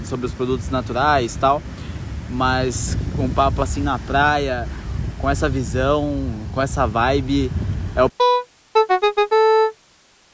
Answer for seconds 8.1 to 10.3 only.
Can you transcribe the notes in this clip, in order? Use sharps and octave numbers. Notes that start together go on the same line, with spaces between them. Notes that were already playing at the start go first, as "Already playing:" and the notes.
B4
A4
F#4
G#4
G#4
A4